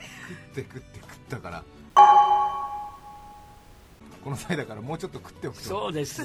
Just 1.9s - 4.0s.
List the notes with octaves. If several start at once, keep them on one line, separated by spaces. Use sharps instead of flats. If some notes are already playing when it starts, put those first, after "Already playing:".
G#5 C#6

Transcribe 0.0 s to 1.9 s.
て食って食ったから